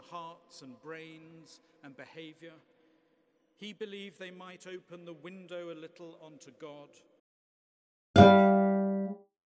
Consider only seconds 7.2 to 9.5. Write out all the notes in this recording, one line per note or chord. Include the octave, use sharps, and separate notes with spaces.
G3 F5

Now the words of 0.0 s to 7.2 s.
hearts and brains and behavior. He believed they might open the window a little onto God,